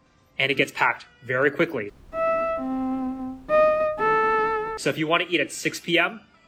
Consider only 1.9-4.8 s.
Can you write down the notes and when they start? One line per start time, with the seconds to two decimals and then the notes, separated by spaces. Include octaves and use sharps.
2.14 E5
2.58 C4
3.50 D#5
3.99 A4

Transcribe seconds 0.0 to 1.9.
and it gets packed very quickly.